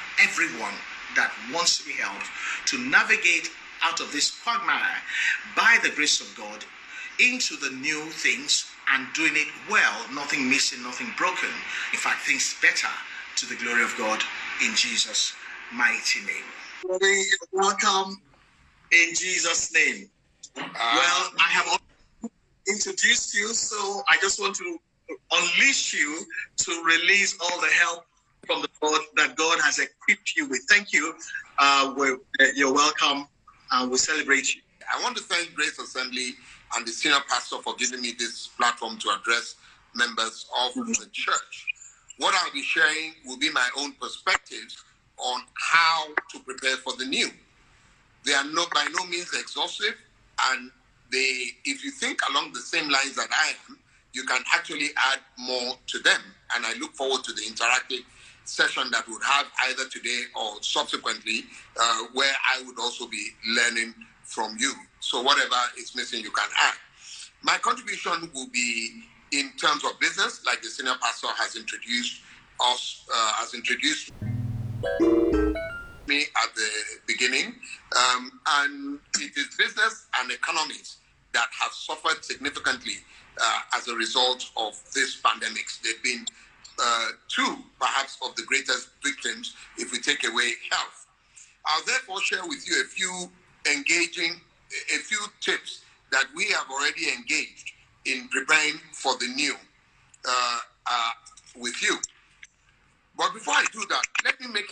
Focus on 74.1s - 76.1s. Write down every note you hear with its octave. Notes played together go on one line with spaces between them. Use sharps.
G#2 B2
B4 C#5 E5 F#5 G6 G#6
E4 F4 G4 A#4 D5 E5
A#1 D#4 G#4 A4 E6 G6
E5 F#6 C#7
F6